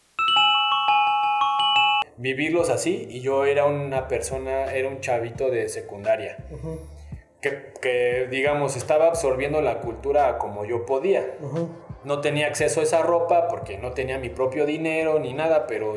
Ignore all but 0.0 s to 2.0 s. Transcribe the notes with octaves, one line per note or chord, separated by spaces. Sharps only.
E6 E7
F#7
G#5 E7
C#6
C#6
G#5
G#5
G#5
C#6
G#5 F#7
G#5 E7